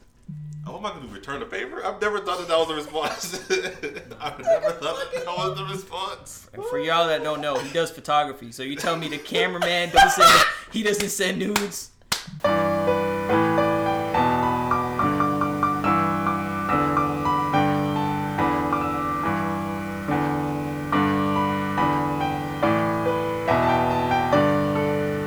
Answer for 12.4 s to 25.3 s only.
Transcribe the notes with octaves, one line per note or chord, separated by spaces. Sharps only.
G2 E3 D5
B4
A2 E3 B4
D5
G5
E2 B2 A5
B5
D6
G2 D3 D6
D6
D6
D6
G2 E3 E6
D6
E2 D3 E6
D6
B5
G2 D3 G5
A5
E2 D3 B5
D6
E6
G2 E3
E2 D3
G2 D3 D6
B5
E2 D3 B5
G5
A2 E3 D5
B4
E2 B2 E5
A5
G5
A5
G5
G2 D3 D5
A4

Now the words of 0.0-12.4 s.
Oh, am I going to return the favor? I've never thought that that was the response. I've never thought that that was the response. And for y'all that don't know, he does photography. So you tell me the cameraman doesn't send, he doesn't send nudes.